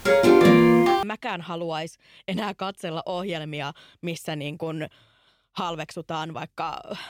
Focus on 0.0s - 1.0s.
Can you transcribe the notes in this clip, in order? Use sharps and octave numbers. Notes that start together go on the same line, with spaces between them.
G#4 A#4 C#5 F5
B3 D4 F4 G4
E3 A#3 D5
G4